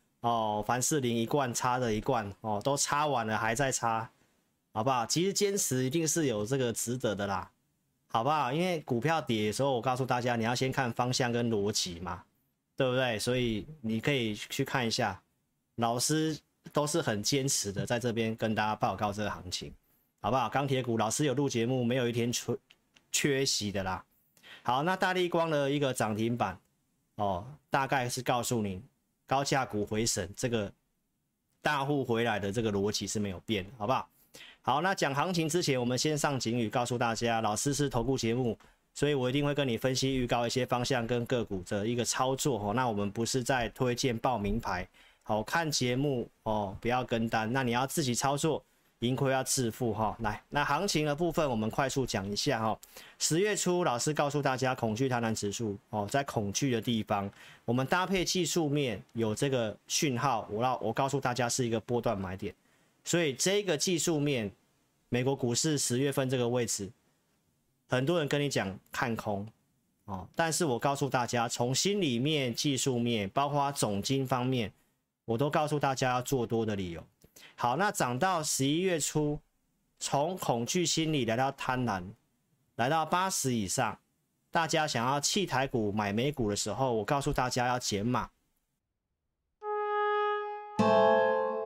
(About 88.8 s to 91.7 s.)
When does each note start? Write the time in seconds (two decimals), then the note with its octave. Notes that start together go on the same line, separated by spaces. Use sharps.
89.64 G#4
90.79 A3 C5 G#5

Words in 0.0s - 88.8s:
哦，凡士林一罐插的一罐，哦，都插完了还在插，好不好？其实坚持一定是有这个值得的啦，好不好？因为股票跌的时候，我告诉大家，你要先看方向跟逻辑嘛。对不对？所以你可以去看一下，老师都是很坚持的，在这边跟大家报告这个行情，好不好？钢铁股老师有录节目，没有一天缺缺席的啦。好，那大立光的一个涨停板哦，大概是告诉你高价股回神，这个大户回来的这个逻辑是没有变的，好不好？好，那讲行情之前，我们先上警语，告诉大家，老师是投顾节目。所以我一定会跟你分析预告一些方向跟个股的一个操作哦。那我们不是在推荐报名牌，好看节目哦，不要跟单。那你要自己操作，盈亏要自负哈。来，那行情的部分我们快速讲一下哈。十月初老师告诉大家，恐惧贪婪指数哦，在恐惧的地方，我们搭配技术面有这个讯号，我要我告诉大家是一个波段买点。所以这个技术面，美国股市十月份这个位置。很多人跟你讲看空，哦，但是我告诉大家，从心里面、技术面，包括总经方面，我都告诉大家要做多的理由。好，那涨到十一月初，从恐惧心理来到贪婪，来到八十以上，大家想要弃台股买美股的时候，我告诉大家要减码。